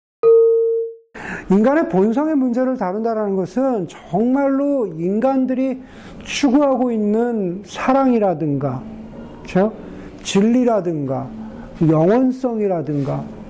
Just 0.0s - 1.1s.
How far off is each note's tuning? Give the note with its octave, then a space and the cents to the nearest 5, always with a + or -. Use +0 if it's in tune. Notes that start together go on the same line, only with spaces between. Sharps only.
A#4 -35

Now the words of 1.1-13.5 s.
인간의 본성의 문제를 다룬다라는 것은 정말로 인간들이 추구하고 있는 사랑이라든가, 그렇죠? 진리라든가, 영원성이라든가,